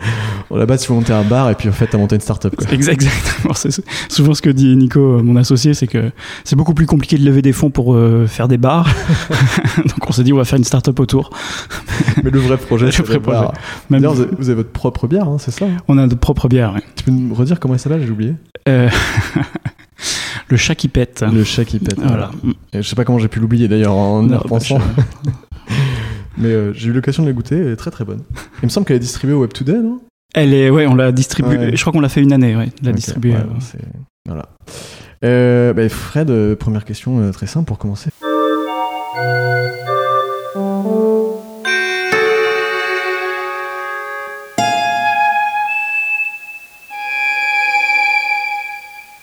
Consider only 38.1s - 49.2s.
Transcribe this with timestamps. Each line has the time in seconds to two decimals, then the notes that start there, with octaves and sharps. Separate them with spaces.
38.23 D#4 A4 C5 D5 D6
38.67 F#5 A#5
39.15 B2 B4 F5 F#6
39.87 G4 C5 D5 D6
40.55 G3
40.85 A3
41.65 F#4 F#5 C6 G6 D7
42.12 G#4 A4 C#5
44.58 F5 G#5
45.67 E7
46.96 G#5 D7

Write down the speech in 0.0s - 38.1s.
Bon, Là-bas, tu veux monter un bar et puis en fait, t'as monté une start-up. Quoi. Exact- Exactement. C'est souvent ce que dit Nico, euh, mon associé, c'est que c'est beaucoup plus compliqué de lever des fonds pour euh, faire des bars. Donc on s'est dit on va faire une start-up autour. Mais le vrai projet, Le c'est vrai bar. Même D'ailleurs, vous avez, votre propre bière, hein, c'est ça hein? On a notre propre bière. ouais. Tu peux me redire comment elle s'appelle? J'ai oublié. Euh, le chat qui pète. Le chat qui pète. Voilà. Et je sais pas comment j'ai pu l'oublier d'ailleurs en y Non, repensant. bah, Mais euh, j'ai eu l'occasion de la goûter, elle est très très bonne. Il me semble qu'elle est distribuée au Web Today, non? Elle est, ouais, on l'a distribué. Ouais. Je crois qu'on l'a fait une année, ouais, de la Ok, distribuer. ouais, euh. c'est- Voilà. Euh, bah, Fred, euh, première question euh, très simple pour commencer.